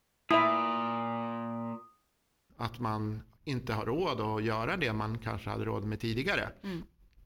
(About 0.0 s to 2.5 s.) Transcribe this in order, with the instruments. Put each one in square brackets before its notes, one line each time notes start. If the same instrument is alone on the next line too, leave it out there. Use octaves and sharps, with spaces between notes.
[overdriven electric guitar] A#2 [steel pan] E4 E5 [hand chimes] D#6